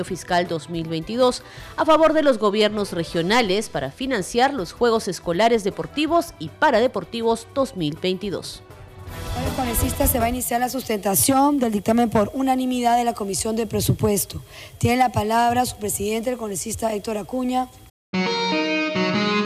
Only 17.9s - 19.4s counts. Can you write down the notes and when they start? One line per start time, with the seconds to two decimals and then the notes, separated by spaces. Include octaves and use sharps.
18.14 F#3
18.26 A#4
18.52 D#4
18.96 F#3
19.14 G#3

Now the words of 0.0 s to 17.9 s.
fiscal 2022 a favor de los gobiernos regionales para financiar los Juegos Escolares Deportivos y Paradeportivos 2022. El congresista se va a iniciar la sustentación del dictamen por unanimidad de la Comisión de Presupuesto. Tiene la palabra su presidente, el congresista Héctor Acuña